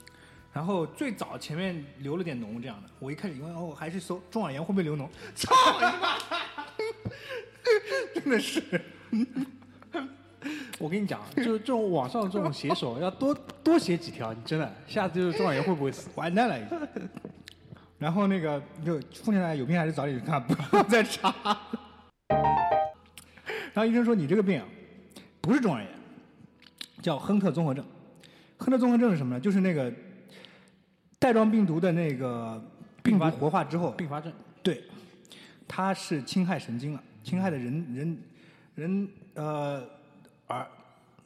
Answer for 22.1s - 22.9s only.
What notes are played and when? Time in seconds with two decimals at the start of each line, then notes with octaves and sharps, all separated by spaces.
22.30 D2 D3 A3 D#5 G5
22.44 G5 A#5
22.57 F5 A5
22.71 D#5 G5